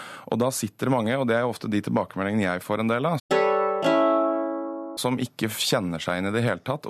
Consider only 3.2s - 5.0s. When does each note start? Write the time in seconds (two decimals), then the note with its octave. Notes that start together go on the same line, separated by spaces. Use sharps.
3.31 G3 A4 B4 C#5
3.82 A3 C#4 E4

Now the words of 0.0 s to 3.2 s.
Og da sitter mange, og det er ofte de tilbakemeldingene jeg får en del av,